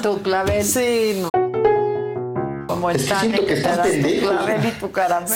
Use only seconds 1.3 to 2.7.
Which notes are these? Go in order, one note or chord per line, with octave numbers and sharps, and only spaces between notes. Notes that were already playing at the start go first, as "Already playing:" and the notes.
B2 F#4
B2 A4
G#4
B2
B2
B2
C#2